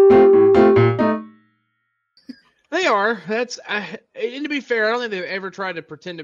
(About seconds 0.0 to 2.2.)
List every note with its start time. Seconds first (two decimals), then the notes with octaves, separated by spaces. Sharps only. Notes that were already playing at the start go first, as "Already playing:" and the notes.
Already playing: G4
0.10 A3 C4 F4
0.33 A2
0.55 A3 C4 F4
0.76 A#2
0.99 A3 D#4